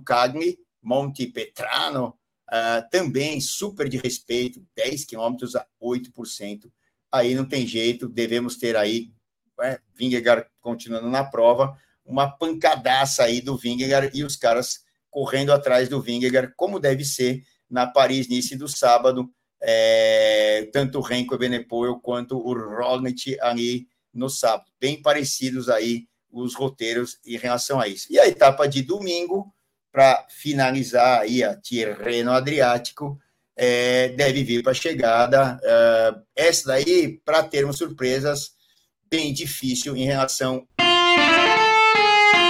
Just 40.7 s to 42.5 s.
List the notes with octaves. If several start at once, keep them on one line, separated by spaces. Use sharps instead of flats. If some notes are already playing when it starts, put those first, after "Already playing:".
F4
D4
E4
F4
A4
A4
G#4
F4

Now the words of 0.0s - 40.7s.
Cagni, Monte Petrano, Uh, também super de respeito, 10 quilômetros a 8%. Aí não tem jeito, devemos ter aí, né, Vingegaard continuando na prova, uma pancadaça aí do Vingegaard e os caras correndo atrás do Vingegaard, como deve ser na Paris-Nice do sábado, é, tanto o Renko Evenepoel quanto o Roglic ali no sábado. Bem parecidos aí os roteiros em relação a isso. E a etapa de domingo, para finalizar aí a Tirreno Adriático, é, deve vir para a chegada. É, essa daí, para termos surpresas, bem difícil em relação